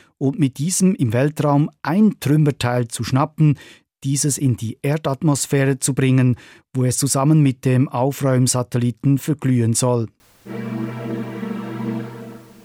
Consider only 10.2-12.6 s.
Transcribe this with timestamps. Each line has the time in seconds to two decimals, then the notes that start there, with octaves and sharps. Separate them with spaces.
10.44 B2 G3 A3 A#3 E4 A#4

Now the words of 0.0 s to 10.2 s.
und mit diesem im Weltraum ein Trümmerteil zu schnappen, dieses in die Erdatmosphäre zu bringen, wo es zusammen mit dem Aufräumsatelliten verglühen soll.